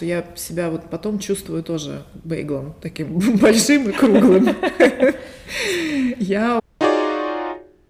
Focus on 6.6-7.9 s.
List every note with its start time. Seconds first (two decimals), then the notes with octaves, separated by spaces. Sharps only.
6.81 D#4 F4 F#4 G#4 C#5 D5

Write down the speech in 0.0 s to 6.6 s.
я себя вот потом чувствую тоже бейглом, таким большим и круглым. Я